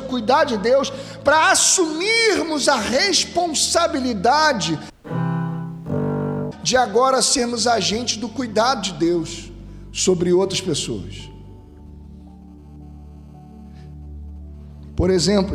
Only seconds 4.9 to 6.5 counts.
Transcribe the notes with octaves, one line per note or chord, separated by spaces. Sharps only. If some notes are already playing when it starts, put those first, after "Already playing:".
C3 E3
G1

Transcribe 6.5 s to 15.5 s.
de agora sermos agentes do cuidado de Deus sobre outras pessoas. Por exemplo,